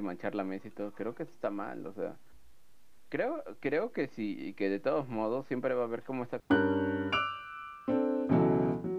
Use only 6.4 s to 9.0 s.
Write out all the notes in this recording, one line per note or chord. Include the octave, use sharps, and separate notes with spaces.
G2 C#4 A#4 F#6 G6
D6 E6 F#6 D7 F7
C4 D4 A4
C#2 B2 E3 F#3 A4
F#3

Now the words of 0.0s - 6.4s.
manchar la mesa y todo? Creo que eso está mal, o sea, creo creo que sí y que de todos modos siempre va a haber como esta